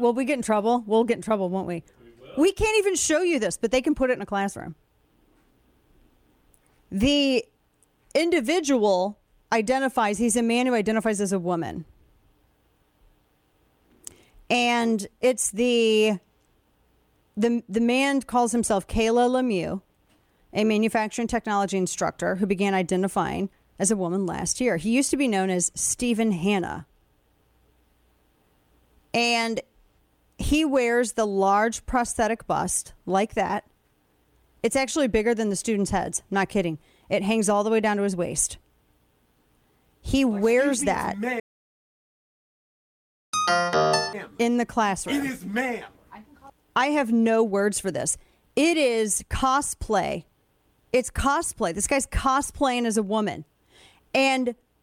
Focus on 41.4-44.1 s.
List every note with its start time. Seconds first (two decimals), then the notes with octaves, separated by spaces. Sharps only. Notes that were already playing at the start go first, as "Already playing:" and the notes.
43.34 D#6
43.48 F3
43.73 D#2
43.94 A5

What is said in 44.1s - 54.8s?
in the classroom. It is ma'am. I have no words for this. It is cosplay. It's cosplay. This guy's cosplaying as a woman. And